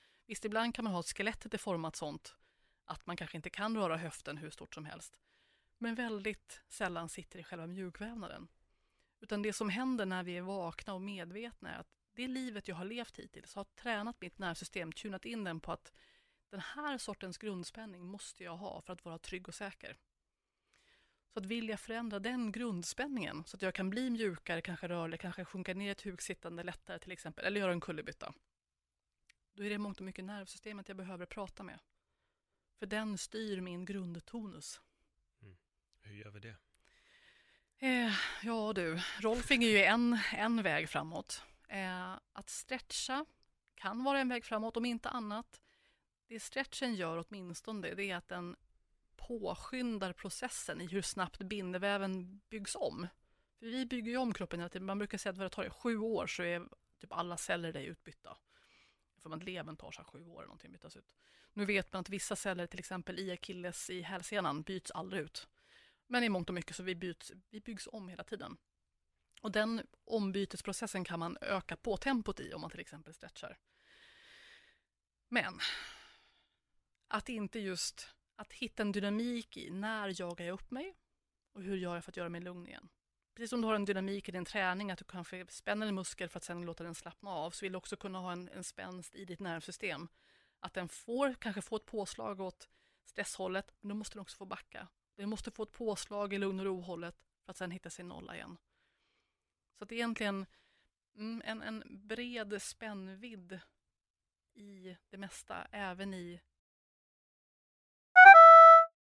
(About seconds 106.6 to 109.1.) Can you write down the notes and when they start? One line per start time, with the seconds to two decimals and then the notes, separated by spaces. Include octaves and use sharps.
108.17 F#5
108.25 G5
108.34 E5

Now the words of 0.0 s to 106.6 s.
Visst, ibland kan man ha skelettet är format sånt att man kanske inte kan röra höften hur stort som helst. Men väldigt sällan sitter i själva mjukvävnaden. Utan det som händer när vi är vakna och medvetna är att det livet jag har levt hittills har tränat mitt nervsystem, tunat in den på att den här sortens grundspänning måste jag ha för att vara trygg och säker. Så att vilja förändra den grundspänningen så att jag kan bli mjukare, kanske rörlig, kanske sjunka ner i ett huksittande lättare till exempel, eller göra en kullerbytta. Då är det mångt och mycket nervsystemet jag behöver prata med. För den styr min grundtonus. Hur gör vi det? Eh, ja du, rolfing är ju en, en väg framåt. Eh, att stretcha kan vara en väg framåt, om inte annat. Det stretchen gör åtminstone, det är att den påskyndar processen i hur snabbt bindeväven byggs om. För vi bygger ju om kroppen hela tiden. Man brukar säga att det tar sju år så är typ alla celler dig utbytta. För att levern tar så sju år eller någonting bytas ut. Nu vet man att vissa celler, till exempel i akilles i hälsenan, byts aldrig ut. Men i mångt och mycket så vi, byts, vi byggs om hela tiden. Och den ombytesprocessen kan man öka på tempot i om man till exempel stretchar. Men att inte just att hitta en dynamik i när jagar jag upp mig och hur gör jag för att göra mig lugn igen. Precis som du har en dynamik i din träning, att du kanske spänner en muskel för att sen låta den slappna av, så vill du också kunna ha en, en spänst i ditt nervsystem. Att den får kanske få ett påslag åt stresshållet, men då måste den också få backa. Den måste få ett påslag i lugn och ro-hållet för att sen hitta sin nolla igen. Så att det är egentligen mm, en, en bred spännvidd i det mesta, även i,